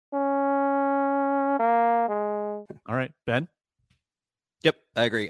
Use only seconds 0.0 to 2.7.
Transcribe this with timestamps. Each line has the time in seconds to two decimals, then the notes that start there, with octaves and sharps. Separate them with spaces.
0.14 C#4
1.59 A#3
2.09 G#3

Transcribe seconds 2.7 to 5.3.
All right, Ben. Yep, I agree.